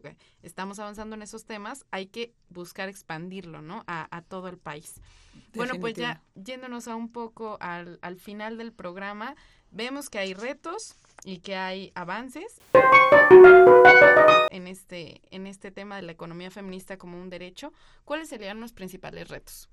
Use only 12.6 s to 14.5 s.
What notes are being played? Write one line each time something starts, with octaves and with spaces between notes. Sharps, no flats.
C5
C#6
D5
F#4
F5
B4
F#5
D5
D#5
D#6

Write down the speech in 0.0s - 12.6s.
que estamos avanzando en esos temas, hay que buscar expandirlo, ¿no? A, a todo el país. Bueno, pues ya yéndonos a un poco al, al final del programa, vemos que hay retos y que hay avances